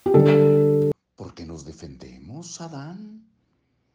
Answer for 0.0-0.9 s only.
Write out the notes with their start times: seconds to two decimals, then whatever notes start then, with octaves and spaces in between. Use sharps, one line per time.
0.06 G4
0.14 D3 G3 A4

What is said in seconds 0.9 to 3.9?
porque nos defendemos, Adán?